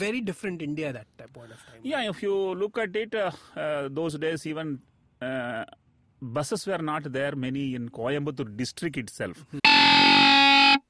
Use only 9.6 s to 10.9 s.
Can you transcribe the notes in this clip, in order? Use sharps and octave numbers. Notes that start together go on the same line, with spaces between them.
C#4 A5